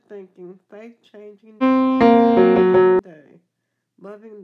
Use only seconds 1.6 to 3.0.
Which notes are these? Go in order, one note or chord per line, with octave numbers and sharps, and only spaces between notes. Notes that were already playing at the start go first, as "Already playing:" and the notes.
Already playing: C4
A#3
F#3
F#3
F#3